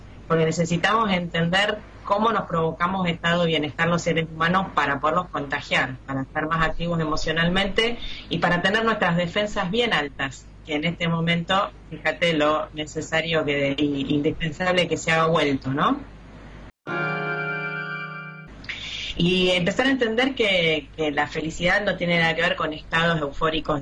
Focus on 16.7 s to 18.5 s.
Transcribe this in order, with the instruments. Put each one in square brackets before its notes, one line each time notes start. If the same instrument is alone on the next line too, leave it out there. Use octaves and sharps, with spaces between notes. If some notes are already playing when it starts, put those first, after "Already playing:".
[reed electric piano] D#3 [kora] F#3 F4 G#4 [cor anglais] D4 [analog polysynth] F6 G6 D7